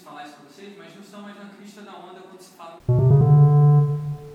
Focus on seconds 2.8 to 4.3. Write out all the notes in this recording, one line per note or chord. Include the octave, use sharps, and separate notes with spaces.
B2
C3
C#3
D3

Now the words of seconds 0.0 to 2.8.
falar isso para vocês, mas não estão mais na crista da onda quando se fala